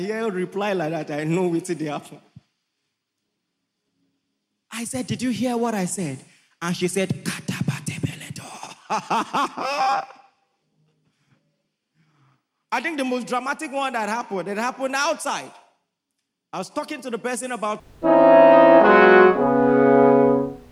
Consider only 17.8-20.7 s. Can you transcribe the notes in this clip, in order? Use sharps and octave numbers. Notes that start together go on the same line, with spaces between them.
E3 C4 C#4 D#4 E4
F#3 G#3 B3 F4 F#4
C#3 B3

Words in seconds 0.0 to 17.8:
hear a reply like that, I know it's the happen. I said, Did you hear what I said? And she said, I think the most dramatic one that happened, it happened outside. I was talking to the person about